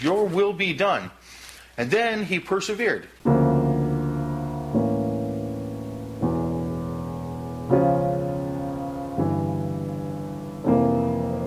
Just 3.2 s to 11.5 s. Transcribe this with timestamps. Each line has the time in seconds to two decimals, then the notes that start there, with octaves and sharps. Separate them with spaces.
3.25 D2 C#3 F3 A#3 D4
4.73 A2 E3 A#3 C#4
6.21 E1 E2 E3
7.69 C#2 C#3 F3 C#4 F4
9.17 G1 G2 E3
10.64 F1 F2 E3 A#3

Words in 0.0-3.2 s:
Your will be done. And then He persevered.